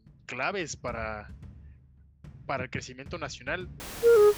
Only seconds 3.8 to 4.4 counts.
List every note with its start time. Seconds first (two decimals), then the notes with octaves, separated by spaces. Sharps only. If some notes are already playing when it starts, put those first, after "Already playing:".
4.03 A#4
4.16 G#4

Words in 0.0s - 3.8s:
claves para, para el crecimiento nacional.